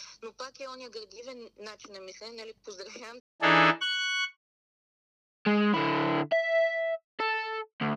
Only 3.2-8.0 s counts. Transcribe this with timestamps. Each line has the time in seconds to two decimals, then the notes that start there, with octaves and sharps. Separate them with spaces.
3.42 E3 D4 D#4 G#4 A4
3.81 C#6 F#6
5.46 G#3
5.74 D3 E4
6.32 E5
7.20 A4
7.81 D2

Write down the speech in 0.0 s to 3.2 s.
Но пак е ония градивен начин на мислене, нали, поздравявам